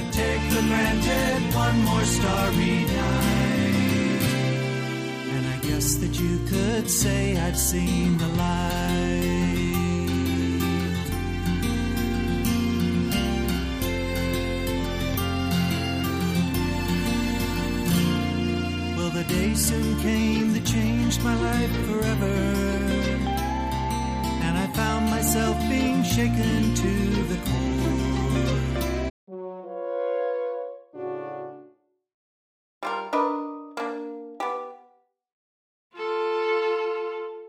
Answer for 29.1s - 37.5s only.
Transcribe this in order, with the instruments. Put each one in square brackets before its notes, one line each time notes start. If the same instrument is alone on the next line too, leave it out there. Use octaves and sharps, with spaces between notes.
[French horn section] F#3
F4 B4 C#5
A2 C#3 D4 F#4
[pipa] G3 F4 A#4
D4 A#4 B4 D#5
A#3 D4
B3 G4
[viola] F4 A4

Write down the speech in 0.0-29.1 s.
take for granted one more starry night. And I guess that you could say I've seen the light. Well, the day soon came that changed my life forever found myself being shaken to the core.